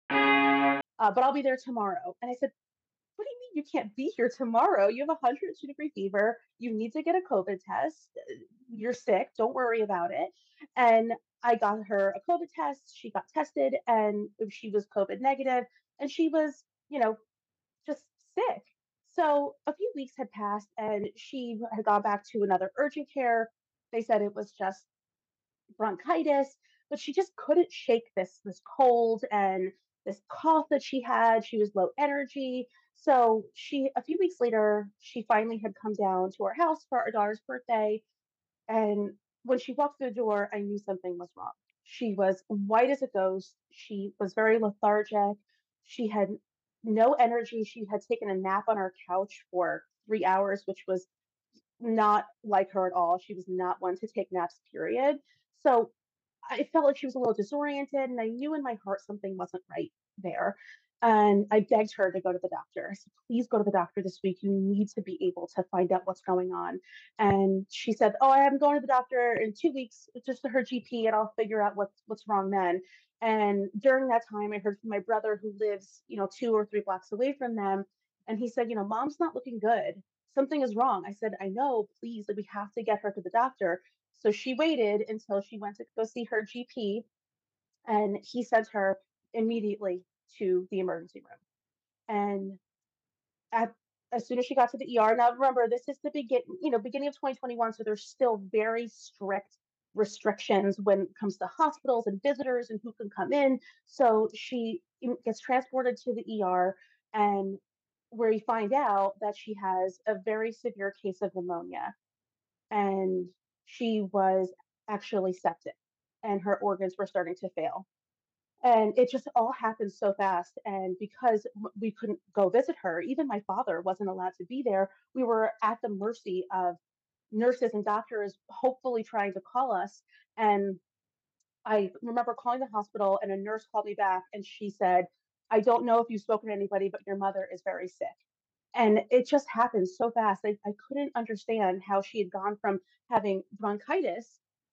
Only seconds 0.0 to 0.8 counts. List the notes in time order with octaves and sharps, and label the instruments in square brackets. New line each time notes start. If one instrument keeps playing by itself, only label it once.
[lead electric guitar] C#3 [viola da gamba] G#4